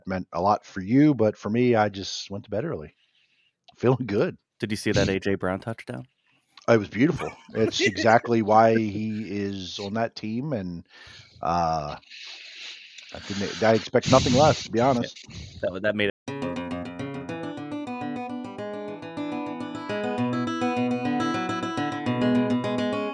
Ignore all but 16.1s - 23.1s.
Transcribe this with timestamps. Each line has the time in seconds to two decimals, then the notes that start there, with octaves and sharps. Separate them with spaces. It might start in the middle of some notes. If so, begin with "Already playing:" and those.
16.28 C#3
16.42 F2
16.56 F2
16.71 F2
16.85 F2
16.99 C#3
17.14 F2
17.29 E3
17.43 D4
17.57 D3
17.71 D4
17.87 B3
18.01 D3
18.16 B3
18.29 D4
18.44 G3
18.58 G#3
18.73 D4
18.88 E3
19.02 E3
19.17 D4
19.32 B3
19.46 E3
19.60 D4
19.75 E4
19.89 G#3
20.03 B3
20.18 B2
20.33 E4
20.47 E4
20.61 B3
20.77 B2
20.91 B3
21.05 D3
21.20 E4
21.34 F#3
21.49 E4
21.63 E4
21.77 D3
21.92 D3
22.06 B2
22.21 G#3
22.35 B2
22.50 B2
22.64 G#3
22.78 G#3
22.93 C#4